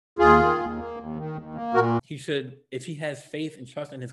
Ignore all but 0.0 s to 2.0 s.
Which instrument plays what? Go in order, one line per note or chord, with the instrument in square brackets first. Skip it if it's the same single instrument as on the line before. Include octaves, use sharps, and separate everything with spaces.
[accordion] D#2 F4 G#4
D#3
D#2
A#3
D#2
D#3
D#2
A#3
A#2 F#4 A#4